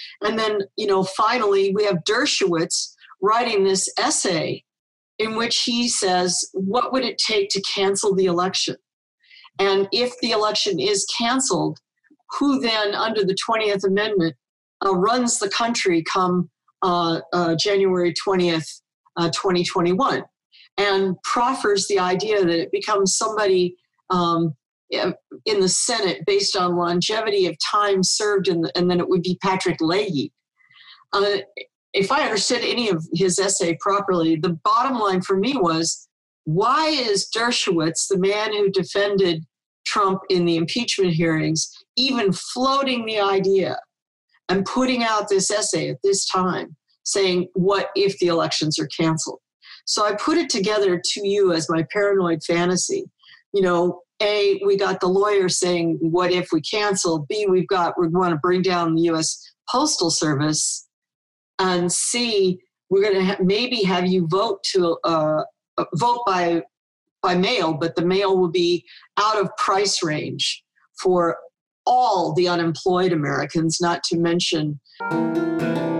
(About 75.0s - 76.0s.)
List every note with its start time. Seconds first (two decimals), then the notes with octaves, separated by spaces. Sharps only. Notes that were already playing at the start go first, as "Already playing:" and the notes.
Already playing: G3 A#4 D5
75.11 E3 A#3
75.35 F4
75.59 C3 E3 A#3 E4
75.75 D4